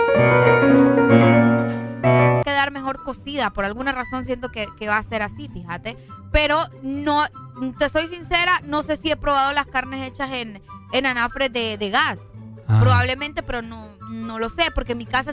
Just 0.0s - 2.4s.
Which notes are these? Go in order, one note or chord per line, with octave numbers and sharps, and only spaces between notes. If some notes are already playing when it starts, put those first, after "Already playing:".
Already playing: A#4
C#5
B2 D5
B4
A#4
C#4
B3
C#4
C#4
A#4
A#2 C#5
C#5
D5
B2 E5
D5